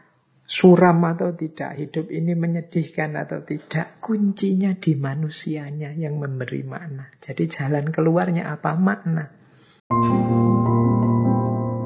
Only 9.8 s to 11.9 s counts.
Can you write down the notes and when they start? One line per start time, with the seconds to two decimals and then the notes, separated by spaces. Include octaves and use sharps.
9.90 A#2 C6
10.10 G3 C4
10.29 A#2
10.47 G3 C4
10.66 A#2 B5
10.84 G3 C4
11.02 A#2 B5
11.22 G3 C4